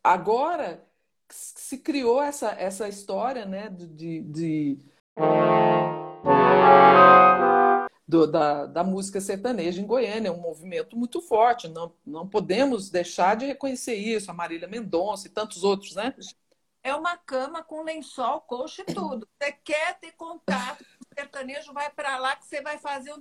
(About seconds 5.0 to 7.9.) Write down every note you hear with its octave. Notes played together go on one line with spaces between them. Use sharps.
D#3 F3 A3
E2 C#3 F#3 B3 C#5 A5
C#4 G4 A4
C5 F#5 D#6
B3 F4 G4